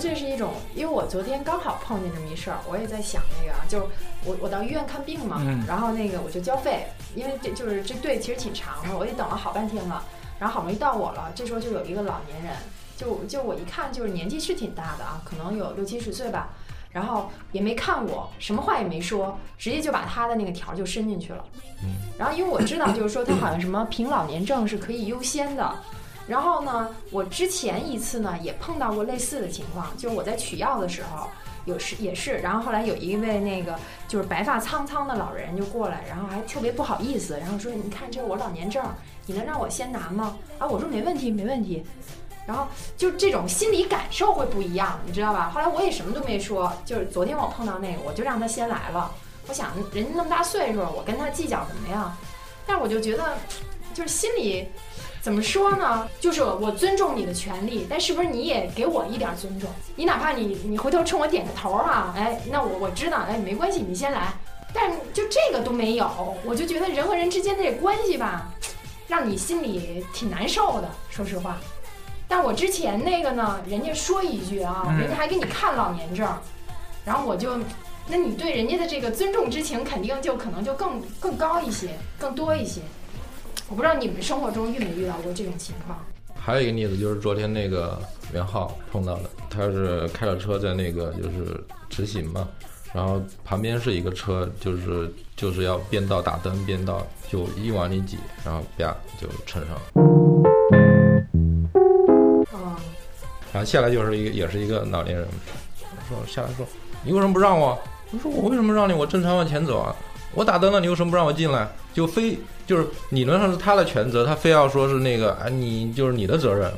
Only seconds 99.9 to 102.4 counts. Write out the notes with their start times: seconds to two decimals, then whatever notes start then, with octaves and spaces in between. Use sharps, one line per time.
99.96 D3 D#3 F3 F4 A#4
100.45 A4 C5
100.70 G2 C3 E3 G#3 C5 A6
101.34 E2
101.75 F#4 G4
102.08 C4 E4 G#4